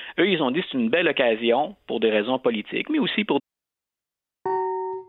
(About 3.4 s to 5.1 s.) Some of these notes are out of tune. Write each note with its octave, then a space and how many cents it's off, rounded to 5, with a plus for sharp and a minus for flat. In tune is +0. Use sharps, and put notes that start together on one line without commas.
F#4 +30 A#5 -20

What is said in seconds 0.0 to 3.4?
eux, ils ont dit, c'est une belle occasion, pour des raisons politiques, mais aussi pour